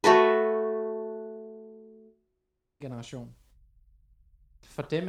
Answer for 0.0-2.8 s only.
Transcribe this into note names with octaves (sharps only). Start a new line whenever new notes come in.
A3 F#4 A4 B4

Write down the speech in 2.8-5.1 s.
generation. For dem